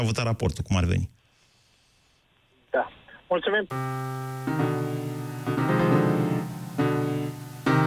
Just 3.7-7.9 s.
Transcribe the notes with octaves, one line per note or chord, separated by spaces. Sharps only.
C3
D#3
B2 D3
B2 D3
C3 D#3
F3 G#3
F3 G#3
B2 D3
B2 D3
C3 D#3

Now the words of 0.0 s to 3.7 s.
a votat raportul, cum ar veni. Da. Mulțumim